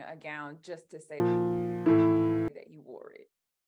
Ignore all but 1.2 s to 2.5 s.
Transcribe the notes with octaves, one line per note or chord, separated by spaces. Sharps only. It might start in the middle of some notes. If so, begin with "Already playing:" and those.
Already playing: A#2 F3
A2 E3 E4